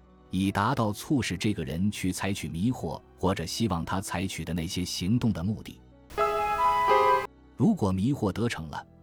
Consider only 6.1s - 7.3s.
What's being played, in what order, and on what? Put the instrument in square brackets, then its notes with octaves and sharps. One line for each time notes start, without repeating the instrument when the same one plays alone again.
[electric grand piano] G#4 E5 E6
[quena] G#5
B5
[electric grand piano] G4 G#4 C5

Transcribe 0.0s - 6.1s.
以达到促使这个人去采取迷惑或者希望他采取的那些行动的目的。